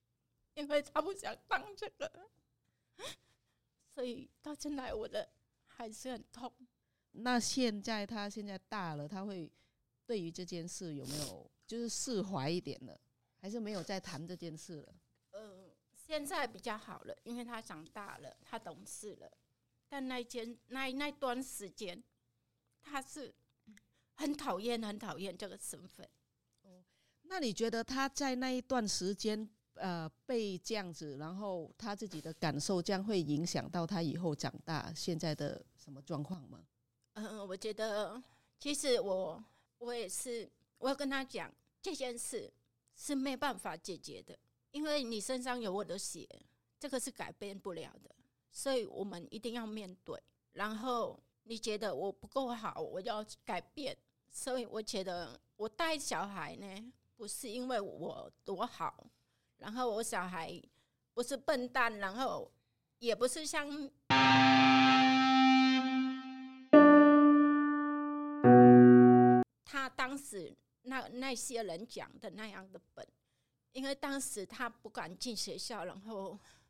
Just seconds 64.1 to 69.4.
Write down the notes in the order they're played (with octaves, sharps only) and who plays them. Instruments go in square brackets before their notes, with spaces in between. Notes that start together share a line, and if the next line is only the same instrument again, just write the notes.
[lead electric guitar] C4 A#5
[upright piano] D4
B2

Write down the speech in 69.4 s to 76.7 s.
他当时那那些人讲的那样的笨，因为当时他不敢进学校，然后